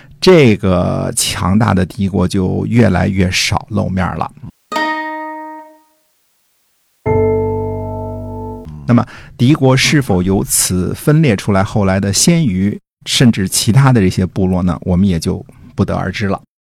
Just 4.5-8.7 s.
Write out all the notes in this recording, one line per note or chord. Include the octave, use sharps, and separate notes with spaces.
D#4 D#5
G1 A4 A5 C7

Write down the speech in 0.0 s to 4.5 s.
这个强大的敌国就越来越少露面了。